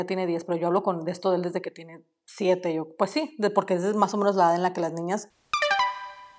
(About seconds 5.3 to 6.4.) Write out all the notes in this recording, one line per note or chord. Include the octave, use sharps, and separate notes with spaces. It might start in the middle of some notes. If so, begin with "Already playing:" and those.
D6
D5
G5
B5